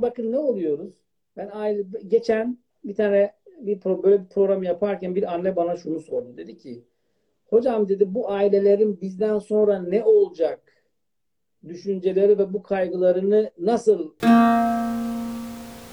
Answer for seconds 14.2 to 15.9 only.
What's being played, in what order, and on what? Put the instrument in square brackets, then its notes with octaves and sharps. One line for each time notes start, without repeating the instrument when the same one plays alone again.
[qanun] A#3 C4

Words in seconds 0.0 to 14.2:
bakın ne oluyoruz? Ben aile geçen bir tane bir pro, böyle bir program yaparken bir anne bana şunu sordu. Dedi ki hocam dedi bu ailelerin bizden sonra ne olacak düşünceleri ve bu kaygılarını nasıl